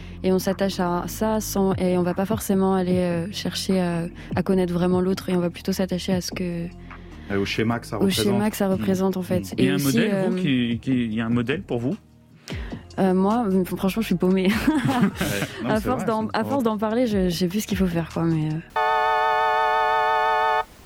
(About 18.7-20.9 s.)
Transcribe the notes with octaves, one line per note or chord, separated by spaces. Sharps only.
A4 D#5 F#5 A5 C#6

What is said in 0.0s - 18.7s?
et on s'attache à ça sans et on va pas forcément aller euh, chercher à, à connaître vraiment l'autre et on va plutôt s'attacher à ce que Au schéma que ça au représente. schéma que ça représente en fait. Il y a Et un aussi, modèle, euh, vous, qui, qui- il y a un modèle pour vous? Euh, moi franchement je suis paumée. Non, à force d'en parler, je, je sais plus ce qu'il faut faire quoi mais.